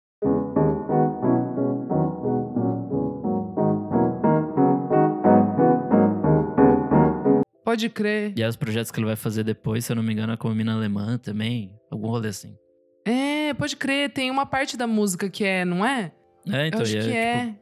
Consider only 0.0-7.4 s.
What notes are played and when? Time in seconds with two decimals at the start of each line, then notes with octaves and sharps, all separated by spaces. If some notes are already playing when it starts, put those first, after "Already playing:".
0.22 E2 C#3 G#3
0.56 D#2 D#3 G#3
0.89 D#3 G#3 B3 F#4
1.22 B2 F#3 C#4 E4
1.56 B2 G#3 C#4
1.89 E2 D#3 F#3
2.23 B2 G#3 D#4 F#4
2.56 A#2 F#3 C#4
2.90 E2 C#3 G#3
3.23 G#2 F#3 A#3
3.56 G#2 D#3 G#3 D#4 F#4
3.90 E2 B2 F#3 A#3 E4
4.23 D#3 A#3 D#4
4.57 C#3 F#3 B3
4.90 D#3 G#3 D#4 F#4
5.24 G#2 F#3 B3 D#4
5.57 C#3 E3 B3 F#4
5.91 G#2 F#3 A#3 D#4
6.24 D#2 D#3 G#3
6.57 D#2 C#3 G#3 B3
6.91 D#2 D#3 F#3 A#3
7.25 C#3 G#3 B3